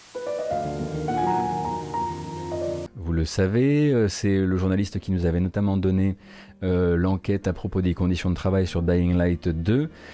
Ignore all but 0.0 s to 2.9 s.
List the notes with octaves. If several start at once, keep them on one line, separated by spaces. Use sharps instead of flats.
B4
D5
D#5
D2 F5
D3
D#2
D#3
A#2 F#5
G#5
F#3 A#5
D#2 G#5
D#3
D#2 A#5
D3
F2 A#5
D#3
F2
F3
F2 D#5
D5
D3